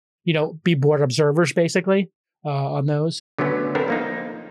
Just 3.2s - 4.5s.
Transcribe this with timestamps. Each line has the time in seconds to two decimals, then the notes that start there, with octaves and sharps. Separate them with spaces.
3.38 D3 F#3 A3 B3 C#4
3.75 B3 C4 D4 A4 A#4
3.88 F3 A#3 D#4